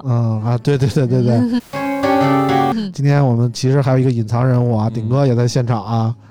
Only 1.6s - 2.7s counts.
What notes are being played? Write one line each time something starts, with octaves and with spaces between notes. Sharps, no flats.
C#4 C5 C#5
C#4 D4 G4 A#4 C#5 D5
C#3 A4 D5
A#3 F#4 G4 C#5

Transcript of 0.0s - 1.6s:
嗯啊，对对对对对，